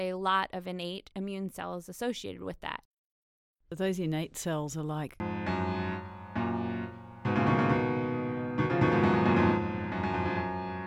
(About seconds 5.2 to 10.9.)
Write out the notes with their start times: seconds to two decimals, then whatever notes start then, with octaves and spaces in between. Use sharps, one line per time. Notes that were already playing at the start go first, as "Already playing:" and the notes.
Already playing: F2 G#2
5.46 F#2
6.36 F#2 A#2
7.25 G#2 B2
7.36 A#2 C#3
7.47 B2 D#3
7.58 A#2 C#3
7.69 B2 D#3
8.58 B2 D#3
8.70 C#3 F3
8.81 B2 D#3
8.92 F2 G#2
9.04 F#2
9.14 F#2
9.25 F#2 A#2
9.36 F2 G#2
9.92 F#2
10.03 F#2
10.14 F2
10.26 F2
10.37 F#2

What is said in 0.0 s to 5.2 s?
a lot of innate immune cells associated with that. Those innate cells are like